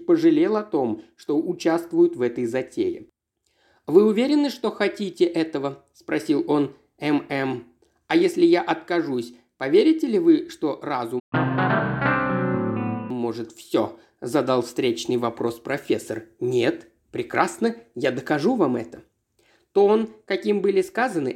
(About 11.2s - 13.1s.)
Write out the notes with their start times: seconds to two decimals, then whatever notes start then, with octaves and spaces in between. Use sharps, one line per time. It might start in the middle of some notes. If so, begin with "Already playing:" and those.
11.34 C3 D#3 F3
11.57 D#3 F#3 G#3
11.70 G3 A3
11.82 C2
12.01 C#4
12.05 C3 C4 D4
12.30 F#3
12.54 A2
12.76 B3